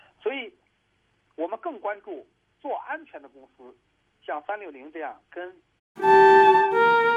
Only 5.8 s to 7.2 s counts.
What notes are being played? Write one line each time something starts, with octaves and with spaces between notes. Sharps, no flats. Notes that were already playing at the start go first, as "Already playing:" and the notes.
G4 A5
A#4